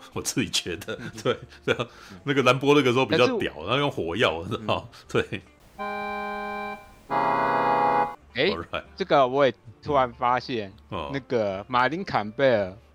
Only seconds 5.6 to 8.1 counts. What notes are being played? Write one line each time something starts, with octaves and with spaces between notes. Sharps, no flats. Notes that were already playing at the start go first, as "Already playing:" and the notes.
G#3 G5
C3 E3 A#3 C#4 G#4 B4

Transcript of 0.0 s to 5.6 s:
我自己觉得，对，对啊，那个兰波那个时候比较屌，然后用火药，知道？对，